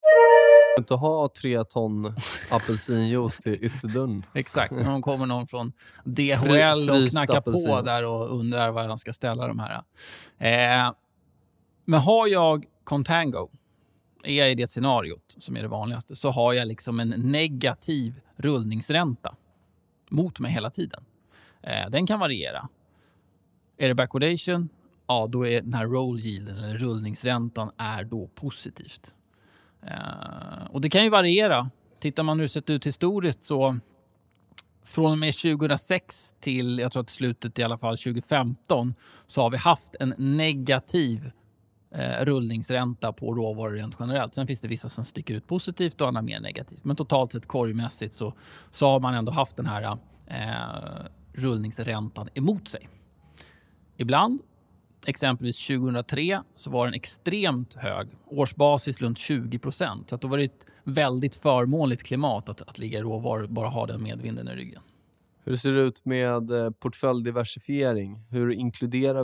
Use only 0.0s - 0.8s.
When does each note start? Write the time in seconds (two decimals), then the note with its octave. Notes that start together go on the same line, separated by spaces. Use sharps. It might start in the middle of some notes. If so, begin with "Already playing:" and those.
0.03 D#5
0.15 A#4
0.26 D5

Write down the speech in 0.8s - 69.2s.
inte ha tre ton apelsinjuice till ytterdörren? Exakt. Om kommer någon från DHL och knackar på där och undrar var han ska ställa de här. Eh, men har jag contango, är jag i det scenariot som är det vanligaste, så har jag liksom en negativ rullningsränta mot mig hela tiden. Eh, den kan variera. Är det backwardation, ja då är den här roll yielden, eller rullningsräntan, är då positivt. Eh, och det kan ju variera. Tittar man hur det sett ut historiskt så från och med 2006 till jag tror att slutet i alla fall 2015 så har vi haft en negativ eh, rullningsränta på råvaror rent generellt. Sen finns det vissa som sticker ut positivt och andra mer negativt. Men totalt sett korgmässigt så, så har man ändå haft den här eh, rullningsräntan emot sig. Ibland, exempelvis 2003, så var den extremt hög. Årsbasis runt 20 procent. Så att då var det ett väldigt förmånligt klimat att, att ligga i råvaror bara ha den medvinden i ryggen. Hur ser det ut med eh, portföljdiversifiering? Hur inkluderar